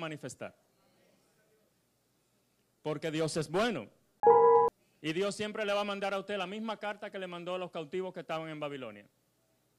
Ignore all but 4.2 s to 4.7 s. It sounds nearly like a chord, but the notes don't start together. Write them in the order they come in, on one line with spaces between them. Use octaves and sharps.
G#5 A#4 B5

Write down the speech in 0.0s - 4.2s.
a manifestar. Porque Dios es bueno.